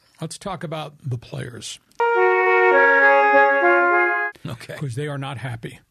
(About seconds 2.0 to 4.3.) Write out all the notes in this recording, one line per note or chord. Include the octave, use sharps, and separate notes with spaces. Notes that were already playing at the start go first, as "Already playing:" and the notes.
Already playing: A#4
F#4
A#4
C#4
G#4
C#4
F4
G#4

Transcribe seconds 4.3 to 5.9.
Okay. Because they are not happy.